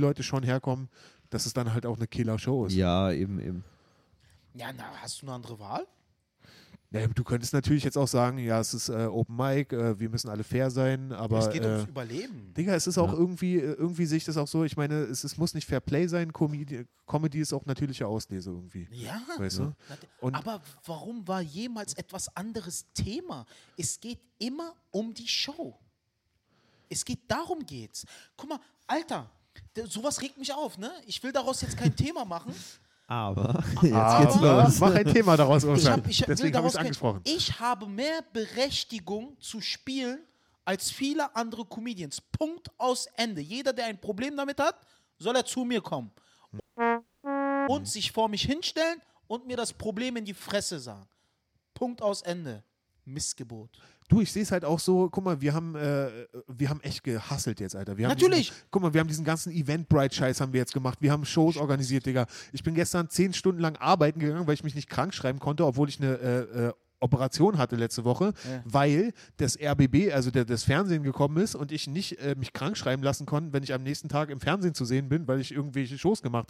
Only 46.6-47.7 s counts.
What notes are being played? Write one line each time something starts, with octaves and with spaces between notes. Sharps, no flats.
A#3
C#4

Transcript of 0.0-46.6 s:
Leute schon herkommen, dass es dann halt auch eine Killer-Show ist. Ja, eben, eben. Ja, na, hast du eine andere Wahl? Ja, du könntest natürlich jetzt auch sagen, ja, es ist äh, Open Mic, äh, wir müssen alle fair sein, aber. es geht äh, ums Überleben. Digga, es ist auch irgendwie, äh, irgendwie sehe ich das auch so, ich meine, es, es muss nicht Fair Play sein, Comedy, Comedy ist auch natürliche Auslese irgendwie. Ja. Weißt du? Und- Aber warum war jemals etwas anderes Thema? Es geht immer um die Show. Es geht, darum geht's. Guck mal, Alter, sowas regt mich auf, ne? Ich will daraus jetzt kein Thema machen. Aber jetzt geht's Aber los. mach ein Thema daraus, Ich, hab, ich Deswegen habe ich es angesprochen. ich habe mehr Berechtigung zu spielen als viele andere Comedians. Punkt aus Ende. Jeder, der ein Problem damit hat, soll er zu mir kommen Mhm.